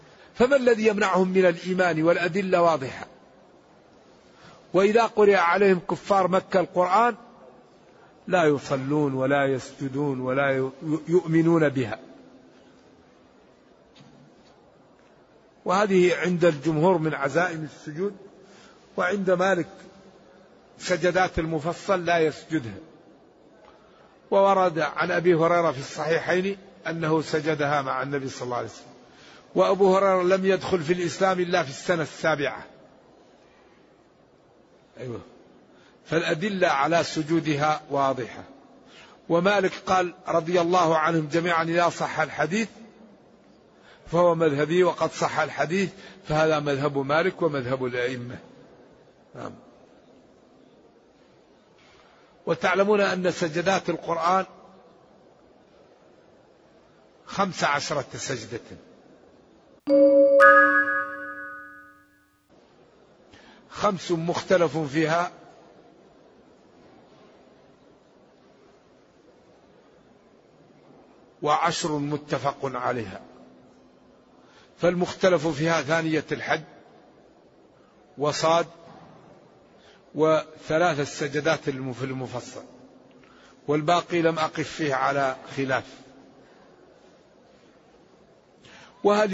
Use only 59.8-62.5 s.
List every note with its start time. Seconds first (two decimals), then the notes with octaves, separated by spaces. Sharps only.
59.87 D4 C#5
60.39 C#6 D#6 F#6 G#6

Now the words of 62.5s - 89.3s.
خمس مختلف فيها. وعشر متفق عليها. فالمختلف فيها ثانية الحج وصاد وثلاث السجدات في المفصل. والباقي لم أقف فيه على خلاف. وهل